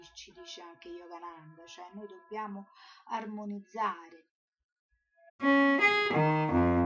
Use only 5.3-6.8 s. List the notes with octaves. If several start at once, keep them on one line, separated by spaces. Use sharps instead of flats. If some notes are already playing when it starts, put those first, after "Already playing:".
C#4
G#4
D#3
F2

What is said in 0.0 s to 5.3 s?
ci dice anche Yogananda, cioè noi dobbiamo armonizzare